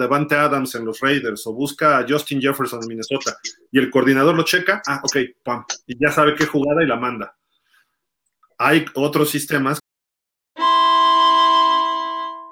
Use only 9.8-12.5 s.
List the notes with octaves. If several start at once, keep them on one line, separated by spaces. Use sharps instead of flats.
E4 C6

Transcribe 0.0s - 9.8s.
Devante Adams en los Raiders, o busca a Justin Jefferson en Minnesota, y el coordinador lo checa, ah, ok, pam, y ya sabe qué jugada y la manda. Hay otros sistemas